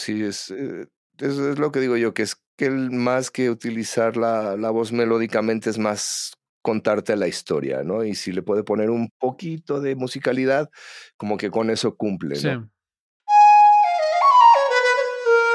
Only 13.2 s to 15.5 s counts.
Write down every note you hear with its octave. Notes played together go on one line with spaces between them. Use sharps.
G#5
F5
D#5
F5
C#6
B5
A#5
C#5
B4
B4
C#5
B4
A#4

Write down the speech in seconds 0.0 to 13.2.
Sí, es, eh, eso es lo que digo yo, que es que el, más que utilizar la, la voz melódicamente es más contarte la historia, ¿no? Y si le puede poner un poquito de musicalidad, como que con eso cumple, Sí, ¿no?